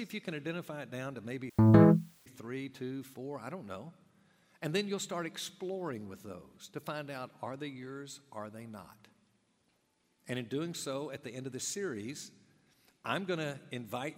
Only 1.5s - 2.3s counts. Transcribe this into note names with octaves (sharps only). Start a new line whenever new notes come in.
A2
E3 G#3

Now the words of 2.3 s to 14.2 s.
three, two, four, I don't know. And then you'll start exploring with those to find out are they yours, are they not? And in doing so, at the end of the series, I'm going to invite